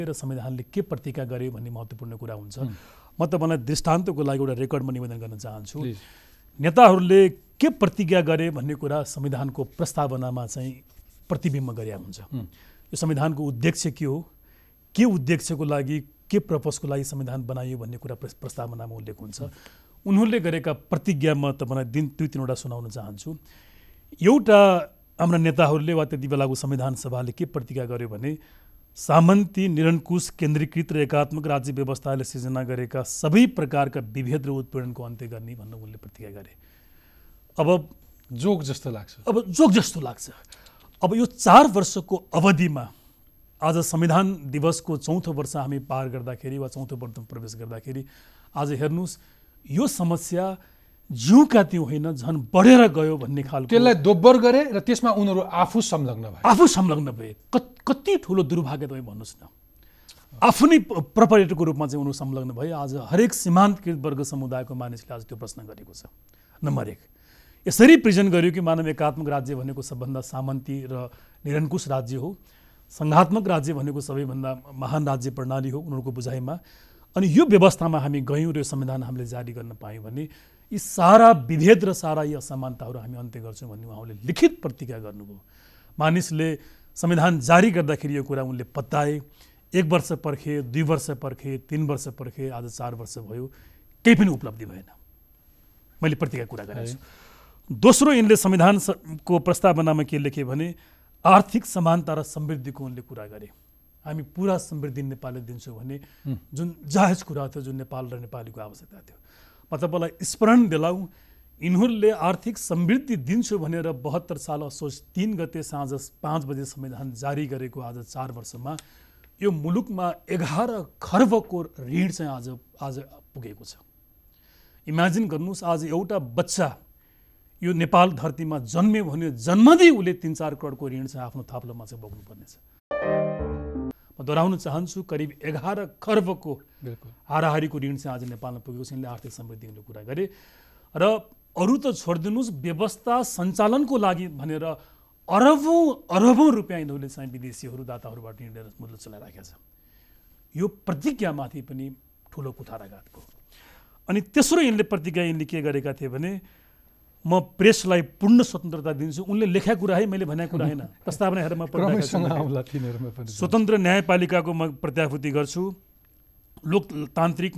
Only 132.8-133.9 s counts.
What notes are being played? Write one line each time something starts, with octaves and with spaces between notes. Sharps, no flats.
D5
D#3 G3 C5 D#5
D2
C3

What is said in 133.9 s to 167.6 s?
म दोहोऱ्याउन चाहन्छु करिब एघार खर्बको हाराहारीको ऋण चाहिँ आज नेपालमा पुगेको छ। यिनले आर्थिक समृद्धिको कुरा गरे। र अरू त छोडिदिनुहोस् व्यवस्था सञ्चालनको लागि भनेर अरबौँ अरबौँ रुपियाँ यिनीहरूले चाहिँ विदेशीहरू दाताहरूबाट हिँडेर मूल्य चलाइराखेका छ यो प्रतिज्ञामाथि पनि ठुलो कुठाराघातको अनि तेस्रो यिनले प्रतिज्ञा यिनले के गरेका थिए भने म प्रेसलाई पूर्ण स्वतन्त्रता दिन्छु। उनले लेखा कुरा है मैले भनेको कुरा होइन। प्रस्तावना हेरेर स्वतन्त्र न्यायपालिकाको म प्रत्याभूति गर्छु। लोकतान्त्रिक